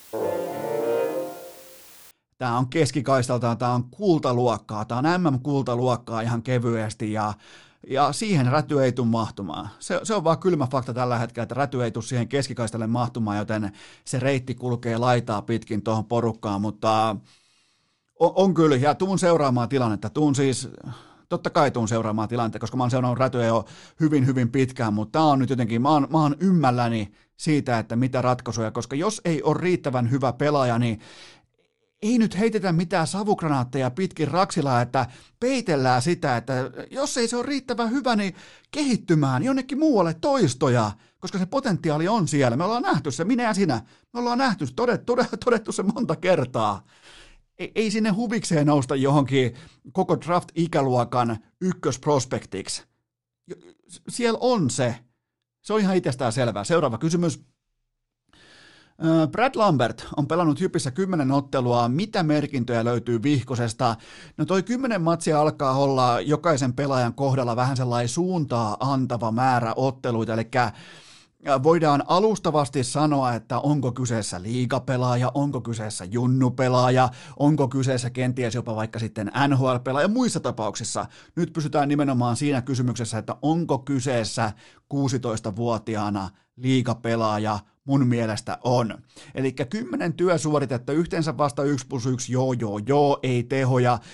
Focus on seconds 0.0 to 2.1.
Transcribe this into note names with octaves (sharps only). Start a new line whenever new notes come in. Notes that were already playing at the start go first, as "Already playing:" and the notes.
A2
G2 F3
A2 D3
A#2
A#2 D#3
C3
F3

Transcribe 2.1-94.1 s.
tämä on keskikaistaltaan, tämä on kultaluokkaa, tämä on MM-kultaluokkaa ihan kevyesti ja ja siihen räty ei tule mahtumaan. Se, se on vaan kylmä fakta tällä hetkellä, että räty ei tule siihen keskikaistalle mahtumaan, joten se reitti kulkee laitaa pitkin tuohon porukkaan, mutta on, on kyllä, ja tuun seuraamaan tilannetta. Tuun siis, totta kai tuun seuraamaan tilannetta, koska mä oon seurannut rätyä jo hyvin, hyvin pitkään, mutta tämä on nyt jotenkin, mä oon, mä oon ymmälläni siitä, että mitä ratkaisuja, koska jos ei ole riittävän hyvä pelaaja, niin ei nyt heitetä mitään savukranaatteja pitkin raksilaa, että peitellään sitä, että jos ei se ole riittävän hyvä, niin kehittymään jonnekin muualle toistoja, koska se potentiaali on siellä. Me ollaan nähty se, minä ja sinä. Me ollaan nähty, todettu, todettu se monta kertaa. Ei, ei sinne huvikseen nousta johonkin koko draft-ikäluokan ykkösprospektiksi. Siellä on se. Se on ihan itsestään selvää. Seuraava kysymys. Brad Lambert on pelannut Jypissä kymmenen ottelua. Mitä merkintöjä löytyy vihkosesta? No toi kymmenen matsia alkaa olla jokaisen pelaajan kohdalla vähän sellainen suuntaa antava määrä otteluita, eli voidaan alustavasti sanoa, että onko kyseessä liigapelaaja, onko kyseessä junnupelaaja, onko kyseessä kenties jopa vaikka sitten NHL-pelaaja. Muissa tapauksissa nyt pysytään nimenomaan siinä kysymyksessä, että onko kyseessä 16-vuotiaana liigapelaaja, mun mielestä on. Eli 10 työsuoritetta, yhteensä vasta 1 plus 1, joo joo joo, ei tehoja,